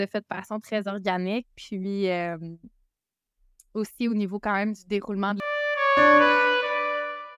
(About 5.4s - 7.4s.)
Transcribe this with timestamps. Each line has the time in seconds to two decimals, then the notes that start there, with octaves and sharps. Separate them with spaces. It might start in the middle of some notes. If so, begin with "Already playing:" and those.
Already playing: D5
5.75 C#5
5.97 D4
6.19 B4
6.62 D5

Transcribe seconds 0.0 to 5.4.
fait de façon très organique. Puis euh, aussi au niveau quand même du déroulement de